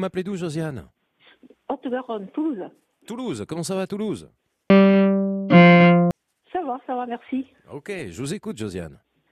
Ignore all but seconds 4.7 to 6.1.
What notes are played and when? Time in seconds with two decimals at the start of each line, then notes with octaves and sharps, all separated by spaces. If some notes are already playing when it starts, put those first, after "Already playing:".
Already playing: G3
5.51 F3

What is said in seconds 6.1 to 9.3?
Ça va, ça va, merci. Ok, je vous écoute Josiane.